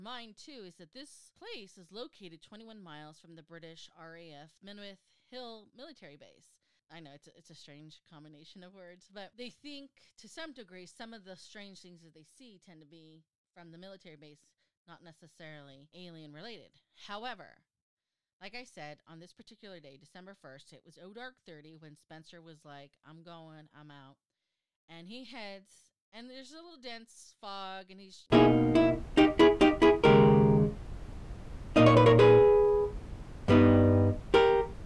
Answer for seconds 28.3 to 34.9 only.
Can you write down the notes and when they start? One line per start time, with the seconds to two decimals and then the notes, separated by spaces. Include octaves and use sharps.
28.32 B2 A#3 D#4 E4 G#4
28.75 E4
29.17 D#4 G4
29.39 E4 G#4
29.61 D#4 G4
29.82 E4 G#4
30.04 D#2 C#3 G#3 G4 A#4
31.76 A#2 A#3 D#4 D#5
31.86 C#5
31.97 B4
32.06 A#4 C#5
32.19 G#4 B4
33.48 G2 G3 B3 D#4
34.34 G4 A#4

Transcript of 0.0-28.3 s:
mind too is that this place is located 21 miles from the British RAF Menwith Hill military base. I know it's a, it's a strange combination of words, but they think to some degree some of the strange things that they see tend to be from the military base, not necessarily alien related. However, like I said, on this particular day, December 1st, it was O Dark 30 when Spencer was like, I'm going, I'm out. And he heads, and there's a little dense fog, and he's